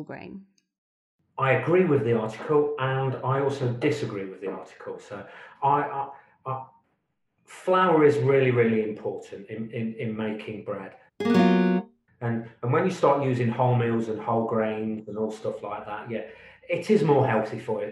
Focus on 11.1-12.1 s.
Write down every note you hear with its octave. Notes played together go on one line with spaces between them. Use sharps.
F#3 A#3 B3 F4 G#4